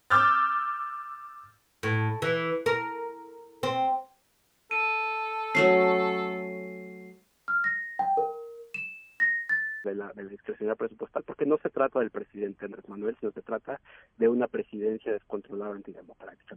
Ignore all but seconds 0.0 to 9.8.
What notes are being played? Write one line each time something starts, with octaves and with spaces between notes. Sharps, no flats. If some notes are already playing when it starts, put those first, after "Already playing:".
D6 E6 F6 G6 A6
A2
E3
A#4
C4
A4 D#7
F#3 A3 C#4 C7
F6
A#6
G5
A#4
E7
A#6
A6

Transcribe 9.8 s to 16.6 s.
de la, de la discrecionalidad presupuestal porque no se trata del presidente Andrés Manuel sino se trata de una presidencia descontrolada antidemocrática